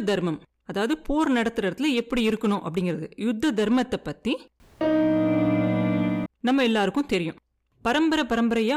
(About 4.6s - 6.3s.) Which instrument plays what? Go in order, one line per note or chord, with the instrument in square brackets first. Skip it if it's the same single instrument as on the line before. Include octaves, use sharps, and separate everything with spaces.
[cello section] A#2 F#3 B3 D4 [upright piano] D#4